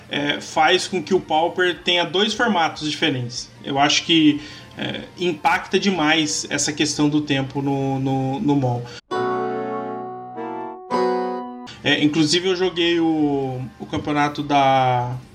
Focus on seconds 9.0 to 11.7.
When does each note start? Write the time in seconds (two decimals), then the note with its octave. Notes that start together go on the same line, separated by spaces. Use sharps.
9.11 B1 A3 C#4 F#4 B4
10.35 A#3 E4 A5
10.91 F#3 B3 F#4 G#4 B4 C5 B5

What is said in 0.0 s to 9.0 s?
é, faz com que o Pauper tenha dois formatos diferentes. Eu acho que é, impacta demais essa questão do tempo no, no, no mall.